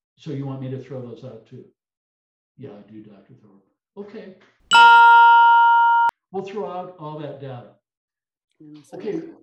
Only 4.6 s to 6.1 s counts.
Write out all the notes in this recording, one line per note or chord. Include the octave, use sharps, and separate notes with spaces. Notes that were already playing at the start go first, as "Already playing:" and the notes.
A#5 F6 F#7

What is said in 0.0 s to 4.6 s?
so you want me to throw those out too? Yeah, I do, Dr. Thorpe. Okay,